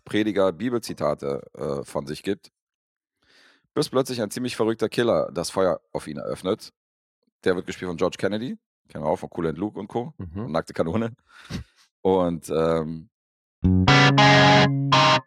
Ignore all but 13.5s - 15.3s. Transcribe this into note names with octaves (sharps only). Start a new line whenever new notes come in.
F#2
C#3 G3 B3
F#2 G#3
C3 D#4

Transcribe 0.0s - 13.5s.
Prediger Bibelzitate äh, von sich gibt, bis plötzlich ein ziemlich verrückter Killer das Feuer auf ihn eröffnet. Der wird gespielt von George Kennedy, kennen wir auch von Cool and Luke und Co. Mhm. Nackte Kanone. Und ähm,